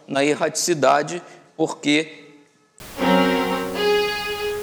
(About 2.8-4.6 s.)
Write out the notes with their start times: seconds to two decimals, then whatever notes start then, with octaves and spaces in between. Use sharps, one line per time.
2.99 F#3 C4 C#4 A#4
3.75 G#4